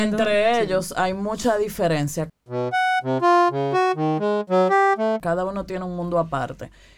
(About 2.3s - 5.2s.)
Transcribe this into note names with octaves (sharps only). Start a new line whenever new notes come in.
B2
F#5
C3
F4
C#3
F#4
D#3
G#3
F#3
G4
A3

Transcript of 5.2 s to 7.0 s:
Cada uno tiene un mundo aparte.